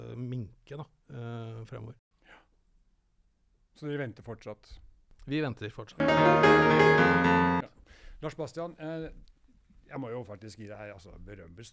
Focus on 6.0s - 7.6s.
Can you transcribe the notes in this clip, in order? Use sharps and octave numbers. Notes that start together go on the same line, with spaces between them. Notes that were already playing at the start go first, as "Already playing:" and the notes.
Already playing: D#2 C#4
D#4
D#3
F4
D#2 G#4
A#4
D#3
G#4
F2
F2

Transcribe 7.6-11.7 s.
Ja. Lars Bastian, eh, jeg må jo faktisk gi deg her altså, berømmelse.